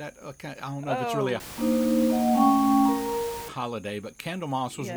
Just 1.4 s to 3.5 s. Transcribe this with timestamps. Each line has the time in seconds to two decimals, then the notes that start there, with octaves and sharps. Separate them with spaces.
1.58 A#3 D4 D#4 C5
2.10 A#3 D#5 F#5
2.33 A3 C#4 G5 C#6
2.85 A#4 A#5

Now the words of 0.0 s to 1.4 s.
That uh, I don't know if it's really a Oh.